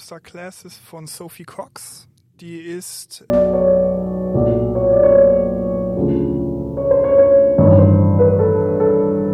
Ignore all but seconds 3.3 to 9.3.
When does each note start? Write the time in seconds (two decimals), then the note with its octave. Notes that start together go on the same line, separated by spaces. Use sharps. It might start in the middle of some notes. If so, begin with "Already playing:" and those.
Already playing: B1 B2 F#3 D5
3.53 C#5
4.34 B1 A#2 F#3 D5
4.75 C#5
4.92 D5
5.03 C#5
5.15 C5
5.97 D2 C#3 F3
6.77 C#5
6.91 C5
7.04 C#5
7.18 C#5
7.58 A1 G2 D#3 C#5
7.79 C5
8.19 B4
8.39 A4
8.80 A4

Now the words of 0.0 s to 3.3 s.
es da Classes von Sophie Cox. Die ist